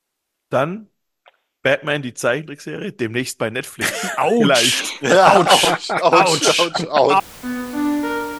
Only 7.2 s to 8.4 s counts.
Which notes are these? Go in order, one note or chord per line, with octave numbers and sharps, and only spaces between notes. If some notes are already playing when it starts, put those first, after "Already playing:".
B3
D4
A#4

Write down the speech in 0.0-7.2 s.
Dann Batman, die Zeichentrickserie, demnächst bei Netflix. Autsch. Vielleicht. Ja, ouch, ouch, ouch, ouch.